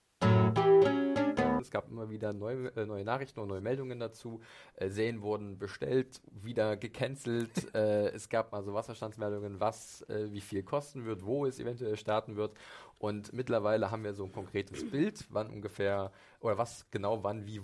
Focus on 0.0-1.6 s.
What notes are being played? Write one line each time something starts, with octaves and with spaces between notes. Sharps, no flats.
F#2 A2 F#3
E3 G4
F#3 C#4
C#4 D4
D#2 B3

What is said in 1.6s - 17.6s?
Es gab immer wieder neue, äh, neue Nachrichten und neue Meldungen dazu. Äh, Serien wurden bestellt, wieder gecancelt. äh, es gab mal so Wasserstandsmeldungen, was äh, wie viel kosten wird, wo es eventuell starten wird. Und mittlerweile haben wir so ein konkretes Bild, wann ungefähr oder was genau wann wie